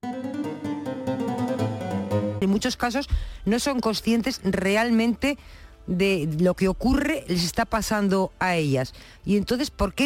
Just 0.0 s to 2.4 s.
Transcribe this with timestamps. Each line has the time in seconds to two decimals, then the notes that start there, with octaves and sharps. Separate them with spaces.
0.03 B3
0.13 C4
0.24 C#4
0.34 D4
0.44 D#3 D#4
0.64 D3 D4
0.86 C3 C4
1.07 C3 C4
1.20 A#3
1.28 B2 B3
1.38 B2 B3
1.48 C3 C4
1.59 A2 A3
1.81 F#3
1.91 G2 G3
2.11 G#2 G#3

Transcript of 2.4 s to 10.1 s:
en muchos casos no son conscientes realmente de lo que ocurre les está pasando a ellas. Y entonces, ¿por qué